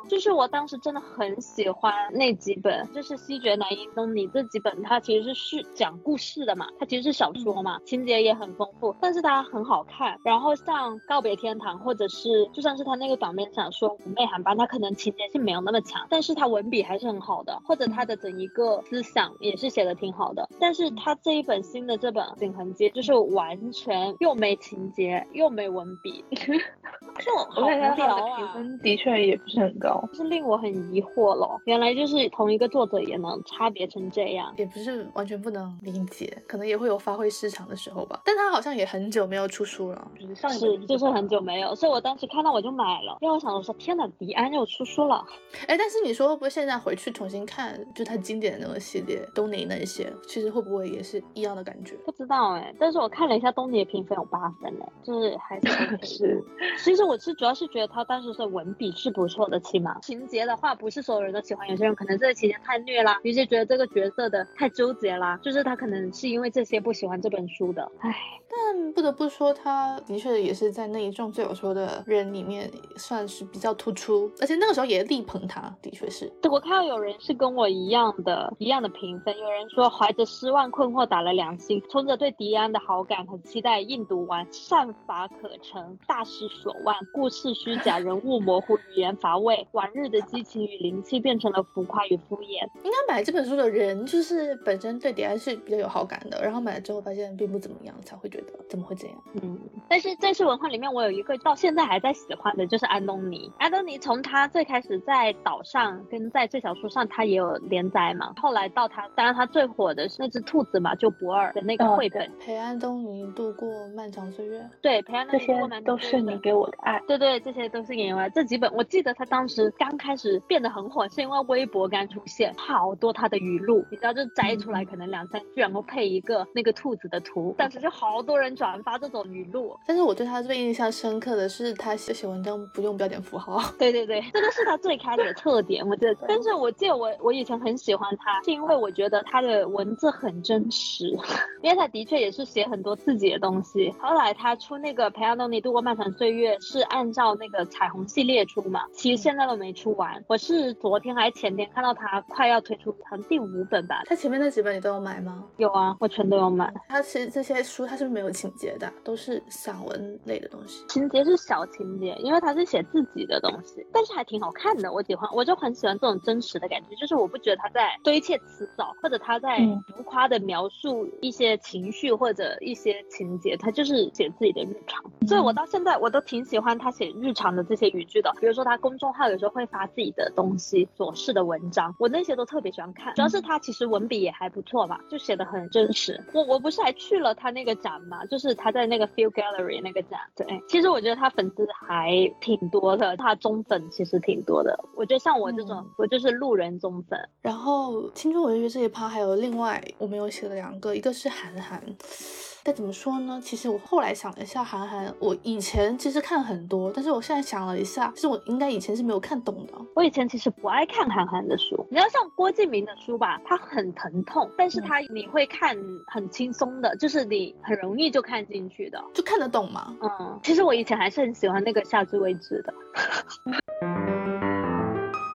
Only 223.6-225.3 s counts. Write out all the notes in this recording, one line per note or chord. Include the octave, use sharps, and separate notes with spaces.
D#5
F3
G2
G3
G3
G2
F2
A2
G4
D#6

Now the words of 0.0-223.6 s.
就是我当时真的很喜欢那几本，就是西决南英东尼这几本。它其实是是讲故事的嘛，它其实是小说嘛，情节也很丰富，但是它很好看。然后像告别天堂，或者是就算是他那个短篇小说《妩媚韩班》，它可能情节性没有那么强，但是它文笔还是很好的，或者它的整一个思想也是写的挺好的。但是它这一本新的这本《景恒街》，就是完全又没情节又没文笔， 就好无聊啊！评分的确也不是很高，是令我很疑惑了。原来就是同一个作者也能差别成这样。不是完全不能理解，可能也会有发挥失常的时候吧。但他好像也很久没有出书了，就是上次就是很久没有，所以我当时看到我就买了，因为我想说天哪，迪安又出书了。哎，但是你说会不会现在回去重新看，就他经典的那个系列东尼那些，其实会不会也是一样的感觉？不知道哎，但是我看了一下东尼的评分有八分哎，就是还是 是。其实我是主要是觉得他当时是文笔是不错的，起码情节的话不是所有人都喜欢，有些人可能这个情节太虐啦，有些觉得这个角色的。太纠结啦，就是他可能是因为这些不喜欢这本书的，唉。但不得不说，他的确也是在那一众最有说的人里面算是比较突出，而且那个时候也力捧他，的确是。我看到有人是跟我一样的，一样的评分，有人说怀着失望困惑打了两星，冲着对迪安的好感很期待硬读完，善法可成，大失所望，故事虚假，人物模糊，语言乏味，往日的激情与灵气变成了浮夸与敷衍。应该买这本书的人就是本身对迪安是比较有好感的，然后买了之后发现并不怎么样，才会觉得。怎么会这样？嗯，但是正式文化里面，我有一个到现在还在喜欢的，就是安东尼。安东尼从他最开始在岛上跟在最小书上，他也有连载嘛。后来到他，当然他最火的是那只兔子嘛，就博尔的那个绘本，陪安东尼度过漫长岁月。对，陪安东尼度过漫长岁月。这些都是你给我的爱。对对对，这些都是演员外。这几本我记得他当时刚开始变得很火，是因为微博刚出现，好多他的语录，你知道就摘出来可能两三句，然后配一个那个兔子的图，当时就好多人转发这种语录。但是我对他最印象深刻的是他写写文章不用标点符号。对对对，这个是他最开始的特点，我觉得。但是我记得我我以前很喜欢他，是因为我觉得他的文字很真实，因为他的确也是写很多自己的东西。后来他出那个《培养你度过漫长岁月》，是按照那个彩虹系列出嘛，其实现在都没出完。我是昨天还是前天看到他快要推出成第五本吧。他前面那几本你都有买吗？有啊，我全都有买。他其实这些书他是不是没有情节的，都是散文类的东西。情节是小情节，因为他是写自己的东西，但是还挺好看的，我喜欢，我就很喜欢这种真实的感觉，就是我不觉得他在堆砌辞藻，或者他在浮夸的描述一些情绪或者一些情节，他就是写自己的日常。所以我到现在我都挺喜欢他写日常的这些语句的，比如说他公众号有时候会发自己的东西琐事的文章，我那些都特别喜欢看，主要是他其实文笔也还不错吧，就写的很真实。我我不是还去了他那个展嘛，就是他在那个 Feel Gallery 那个展，对，其实我觉得他粉丝还挺多的，他中粉其实挺多的。我觉得像我这种，我就是路人中粉。然后青春文学这一趴还有另外我们有写了两个，一个是韩寒。该怎么说呢？其实我后来想了一下，韩寒，我以前其实看很多，但是我现在想了一下，其实我应该以前是没有看懂的。我以前其实不爱看韩寒的书，你要像郭敬明的书吧，他很疼痛，但是他你会看很轻松的，就是你很容易就看进去的，就看得懂吗？嗯，其实我以前还是很喜欢那个夏至未至的，